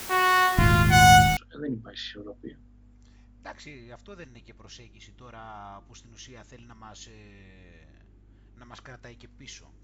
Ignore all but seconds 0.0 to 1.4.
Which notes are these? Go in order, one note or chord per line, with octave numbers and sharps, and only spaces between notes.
F#4
D#1 G#1 F4
F#5